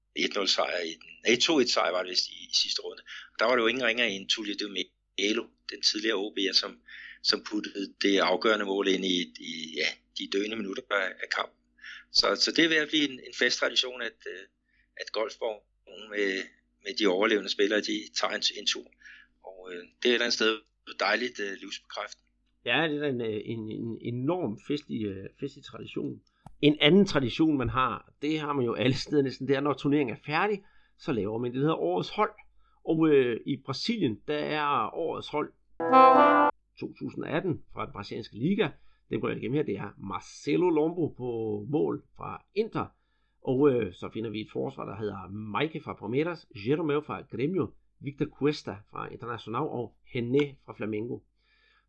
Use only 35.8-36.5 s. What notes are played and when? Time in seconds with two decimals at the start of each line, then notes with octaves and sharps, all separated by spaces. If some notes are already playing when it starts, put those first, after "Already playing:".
Already playing: B2 E3 B3 E4
35.92 C4
36.15 B3 D4 F4